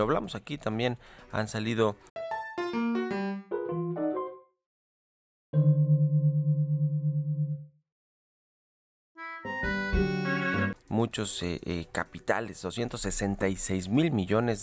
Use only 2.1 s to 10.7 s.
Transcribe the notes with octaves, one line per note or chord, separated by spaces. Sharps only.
E5
A5
F4
A#3
F#4
G3
F4 G#4 A#4 B4
E3 F4
D#4 A4 D5 D#5 F#5
F#4 C5 C6
D3 D#3 C5
E4
C4 A#5
G1 G3 B4
D3 F#3 F#4 G4
C#4
G2 E3 A#3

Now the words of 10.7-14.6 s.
muchos capitales 266 mil millones